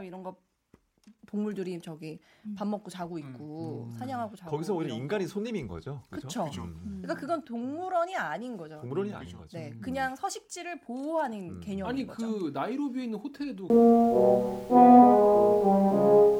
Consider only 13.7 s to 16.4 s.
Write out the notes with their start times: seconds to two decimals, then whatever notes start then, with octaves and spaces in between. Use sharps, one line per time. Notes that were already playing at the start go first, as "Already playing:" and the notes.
Already playing: A#3
14.11 B2 G3
14.71 C3 F3 B3
15.01 G#3
15.31 A#2 F3
15.61 G3
15.91 C#3 F3 G#3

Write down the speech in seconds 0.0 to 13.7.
이런 거 동물들이 저기 밥 먹고 자고 있고 사냥하고 자고 거기서 오히려 이런 거. 인간이 손님인 거죠. 그죠. 음. 그러니까 그건 동물원이 아닌 거죠. 동물원이 음, 아닌. 거죠. 네, 그냥 서식지를 보호하는 음. 개념인 아니 거죠. 그 나이로비에 있는 호텔에도